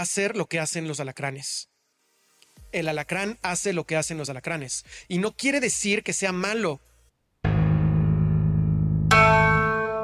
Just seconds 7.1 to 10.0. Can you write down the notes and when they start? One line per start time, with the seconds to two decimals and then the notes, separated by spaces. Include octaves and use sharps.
7.44 G#1 E2 A2
9.11 A3